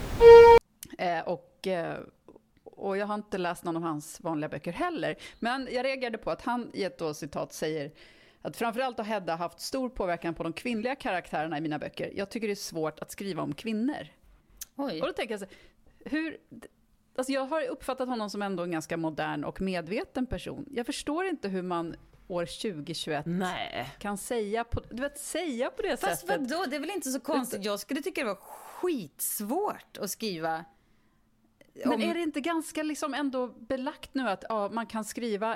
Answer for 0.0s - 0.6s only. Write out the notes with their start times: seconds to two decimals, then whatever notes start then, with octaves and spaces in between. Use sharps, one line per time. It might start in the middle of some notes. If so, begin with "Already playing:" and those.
0.22 A#4